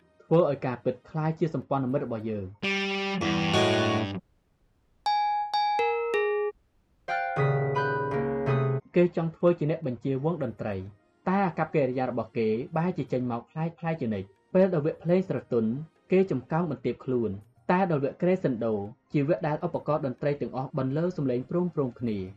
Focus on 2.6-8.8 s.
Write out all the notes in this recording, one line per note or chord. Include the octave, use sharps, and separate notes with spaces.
G3
E2 G2
A2 G#3 F#4
G#5
G#5
A#4
G#4
C5 F5 G5 F6 F#6 A6
D#1 C#3 D#6 B6
B4 B5 F#6 G6
C#2 A#3
C3 A3 G#4 B4 D#6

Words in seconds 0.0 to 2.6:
ធ្វើឲ្យការពិតคล้ายជាសម្ព័ន្ធមិត្តរបស់យើង